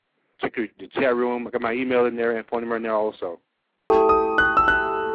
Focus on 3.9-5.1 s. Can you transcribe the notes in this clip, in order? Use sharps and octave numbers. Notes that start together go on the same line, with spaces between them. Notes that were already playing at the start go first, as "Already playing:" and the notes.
Already playing: A3 E4 G4 D#6
D#6
F#6
E6
F#6